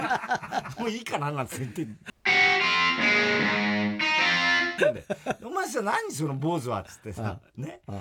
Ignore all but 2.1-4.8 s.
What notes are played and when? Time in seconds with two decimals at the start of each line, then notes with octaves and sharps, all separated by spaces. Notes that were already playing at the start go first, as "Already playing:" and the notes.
2.27 G4 F#5
2.61 C4 F4
2.98 D#2 G#3
3.40 D2 G#2
4.01 D#4
4.18 C4 F4